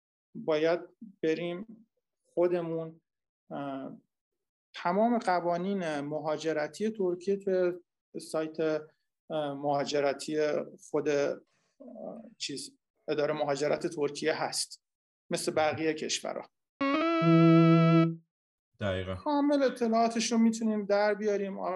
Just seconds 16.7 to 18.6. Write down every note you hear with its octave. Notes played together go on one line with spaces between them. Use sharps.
C#4
D#4
E4
E3